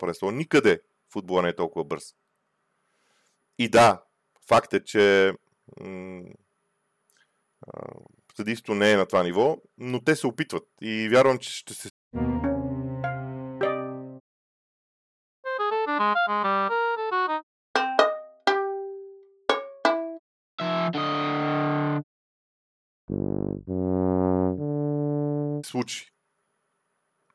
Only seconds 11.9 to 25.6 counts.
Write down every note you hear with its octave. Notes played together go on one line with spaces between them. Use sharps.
D#2 B2 A#3
C3 C#4
F5
G4 D5 D#5
C5
G#4
A4
D4
G#3
F5
G#3
G3
A#4
A4
F#4
D#4
C4
D#5
G4
C#5
E4
F3 E5
D3 D#5
G1
F#2
D3